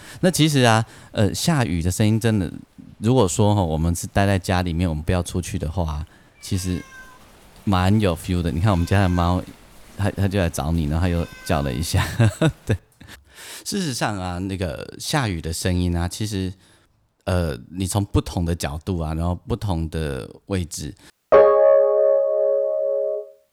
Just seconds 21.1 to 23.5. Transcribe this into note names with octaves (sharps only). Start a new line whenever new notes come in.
G#4 C#5 D#5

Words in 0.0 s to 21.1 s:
那其实啊，呃，下雨的声音真的，如果说哈，我们是待在家里面，我们不要出去的话，其实 蛮有 feel 的。你看我们家的猫，它它就来找你，然后又叫了一下，对。事实上啊，那个下雨的声音啊，其实，呃，你从不同的角度啊，然后不同的位置、